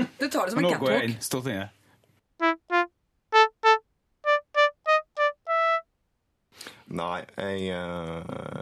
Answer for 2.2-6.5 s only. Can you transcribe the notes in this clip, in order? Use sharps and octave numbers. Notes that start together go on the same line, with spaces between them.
E4
F4
A4
A4
D5
D5
D#5
D5
E5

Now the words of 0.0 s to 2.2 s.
Du tar det som en Nå går jeg inn catwalk. Stortinget.